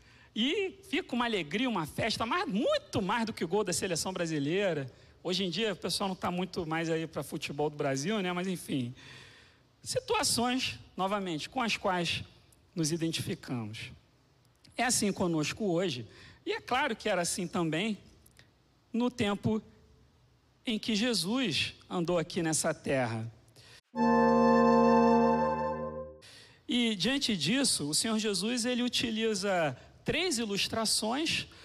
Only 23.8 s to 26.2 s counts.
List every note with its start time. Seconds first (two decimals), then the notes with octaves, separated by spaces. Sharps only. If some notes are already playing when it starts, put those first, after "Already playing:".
23.96 D#2 A#3 C5 A5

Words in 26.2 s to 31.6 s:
E diante disso, o Senhor Jesus ele utiliza três ilustrações